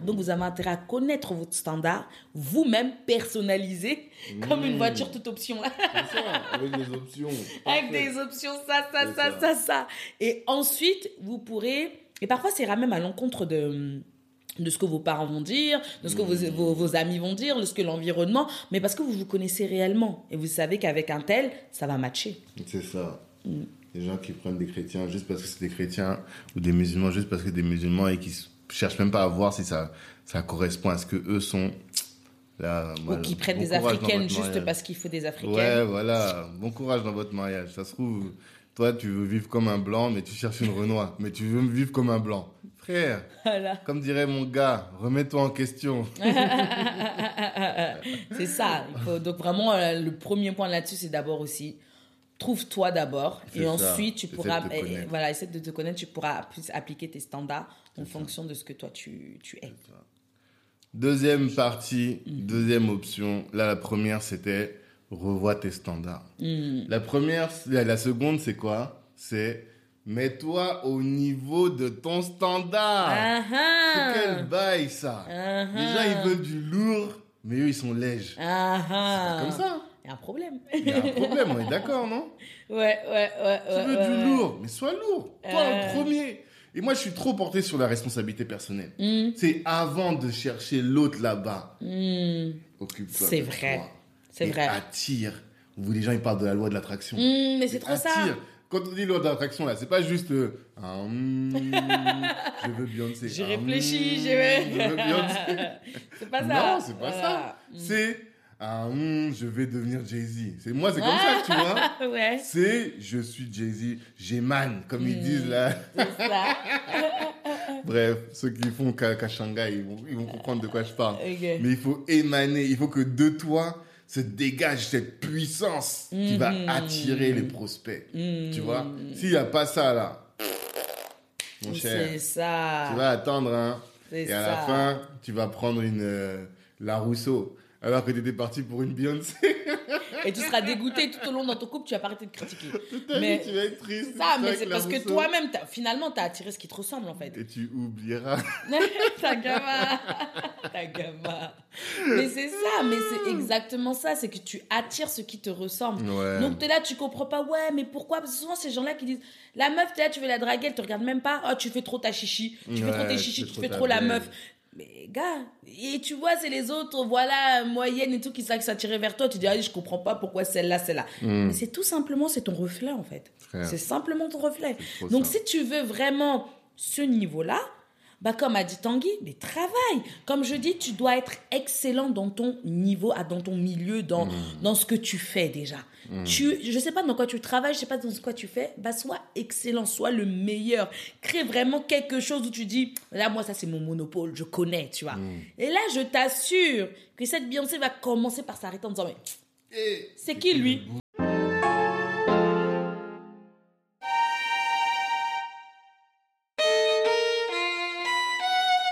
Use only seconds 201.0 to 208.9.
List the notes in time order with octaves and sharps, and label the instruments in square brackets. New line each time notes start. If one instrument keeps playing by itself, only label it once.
[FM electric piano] F2 [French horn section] G3 D#4 [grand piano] C4 [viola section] A4 A5
[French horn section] A2 C#3 F#3 [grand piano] F4 G#5 [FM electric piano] C#5
[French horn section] F3 [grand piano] G#3 [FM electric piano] C4 F4 F6
[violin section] G5 A#5
[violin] A4 D#5
A#4
F4
B5
F#5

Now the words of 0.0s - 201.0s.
Donc vous avez intérêt à connaître votre standard, vous-même personnalisé, comme une voiture toute option. C'est ça, avec des options. avec des options, ça, ça, ça, ça. ça, ça. Et ensuite, vous pourrez, et parfois c'est même à l'encontre de, de ce que vos parents vont dire, de ce que Mm. vos, vos, vos amis vont dire, de ce que l'environnement, mais parce que vous vous connaissez réellement. Et vous savez qu'avec un tel, ça va matcher. C'est ça. Mm. Des gens qui prennent des chrétiens juste parce que c'est des chrétiens ou des musulmans juste parce que c'est des musulmans et qui cherchent même pas à voir si ça, ça correspond à ce que eux sont. Là, Ou qui prennent bon des africaines juste mariage. parce qu'il faut des africaines. Ouais, voilà. Bon courage dans votre mariage. Ça se trouve, toi, tu veux vivre comme un blanc, mais tu cherches une Renoir. mais tu veux vivre comme un blanc. Frère, Voilà. comme dirait mon gars, remets-toi en question. c'est ça. Il faut, donc vraiment, euh, le premier point là-dessus, c'est d'abord aussi, trouve-toi d'abord. Et ça. ensuite, tu pourras, eh, voilà, essaie de te connaître, tu pourras plus appliquer tes standards en fonction de ce que toi tu, tu es. Deuxième partie, deuxième option. Là, la première, c'était revois tes standards. Hmm. La première, la, la seconde, c'est quoi? C'est mets-toi au niveau de ton standard. Ah ah. C'est quel bail ça? Ah Les gens, ils veulent du lourd, mais eux, ils sont lèges. Ah ah. C'est comme ça. Il y a un problème. Il y a un problème, on est d'accord, non Ouais, ouais, ouais. Tu ouais, veux ouais, du ouais. lourd, mais sois lourd. Toi, Euh. en premier. Et moi, je suis trop porté sur la responsabilité personnelle. Hmm. C'est avant de chercher l'autre là-bas. Hmm. Occupe-toi C'est vrai. C'est vrai. attire. Vous, les gens, ils parlent de la loi de l'attraction. Hmm, mais c'est trop ça. Attire. Quand on dit loi de l'attraction, là, c'est pas juste euh, ah, hum, je veux Beyoncé. J'ai Ah, réfléchi, hum, j'ai je veux Beyoncé. c'est pas ça. Non, c'est pas ça. C'est ah, hum, je vais devenir Jay-Z. C'est moi, c'est comme ça, tu vois. ouais, C'est je suis Jay-Z, j'émane, comme ils disent là. c'est ça. Bref, ceux qui font qu'à qu'à Shanghai, ils vont, ils vont comprendre de quoi je parle. Mais il faut émaner, il faut que de toi se dégage cette puissance qui va Mhm. attirer les prospects. Tu vois? S'il n'y a pas ça là, mon cher, C'est ça. tu vas attendre, hein. Et à la fin, tu vas prendre une euh, La Rousseau, alors que tu étais parti pour une Beyoncé. Et tu seras dégoûté tout au long dans ton couple, tu vas pas arrêter de critiquer. Mais- tu vas être triste. Ça, mais c'est parce que toi-même, t'as- finalement, t'as attiré ce qui te ressemble, en fait. Et tu oublieras. Ta gamin. Ta gamin. Mais c'est ça, mais c'est exactement ça, c'est que tu attires ce qui te ressemble. Ouais. Donc t'es là, tu comprends pas, ouais, mais pourquoi? Parce que souvent, ces gens-là qui disent, la meuf, t'es là, tu veux la draguer, elle te regarde même pas, oh, tu fais trop ta chichi, tu fais trop tes tu chichis, fais tu trop fais ta trop la meuf. Mais gars, et tu vois, c'est les autres, voilà, moyennes et tout, qui s'attirer vers toi. Tu dis, ah, je comprends pas pourquoi celle-là, celle-là. Mais c'est tout simplement, c'est ton reflet, en fait. C'est simplement ton reflet. Donc, ça. si tu veux vraiment ce niveau-là, Bah comme a dit Tanguy, mais travaille. Comme je dis, tu dois être excellent dans ton niveau, dans ton milieu, dans Mm. dans ce que tu fais déjà. Tu, je sais pas dans quoi tu travailles, je sais pas dans quoi tu fais. Bah sois excellent, sois le meilleur. Crée vraiment quelque chose où tu dis, là moi ça c'est mon monopole, je connais, tu vois. Mm. Et là je t'assure que cette Beyoncé va commencer par s'arrêter en disant mais Et- c'est qui lui?